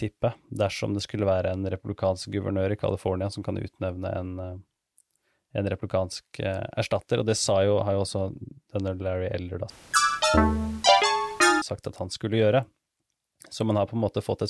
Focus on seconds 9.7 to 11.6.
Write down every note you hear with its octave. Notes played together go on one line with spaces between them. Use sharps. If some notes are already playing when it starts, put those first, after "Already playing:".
D6 E6 F#6 G#6
D#5 A5 E6 F6
D#2 A3
D5 F5 G5 B5
G#4 A5 C#6
D#4 F4 G#5 D#6 F6 A6